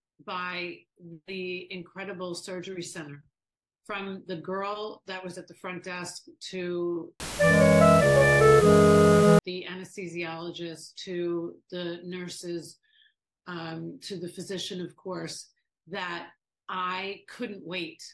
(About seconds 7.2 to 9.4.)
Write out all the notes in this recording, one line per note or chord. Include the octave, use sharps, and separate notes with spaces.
F#2 E3 G#3 D5
C#5
E5
C#2 C#3 G#3 D5
C#5
D5
A4
F#2 E3 G#3 G#4
E3 G#3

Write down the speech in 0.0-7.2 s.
by the incredible surgery center from the girl that was at the front desk to